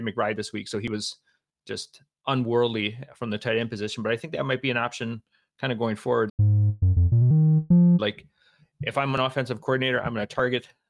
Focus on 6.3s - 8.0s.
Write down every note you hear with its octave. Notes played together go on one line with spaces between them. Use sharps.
G#2
F#2
F2
A#2
B2
D#3
F3